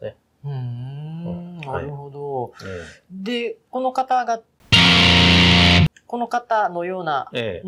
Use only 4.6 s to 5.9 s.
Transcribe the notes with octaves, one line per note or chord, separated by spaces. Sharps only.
F2 A#4